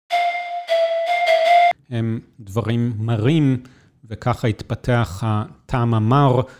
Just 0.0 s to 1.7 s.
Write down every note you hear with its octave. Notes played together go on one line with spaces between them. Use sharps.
F5
E5
F5
E5
F5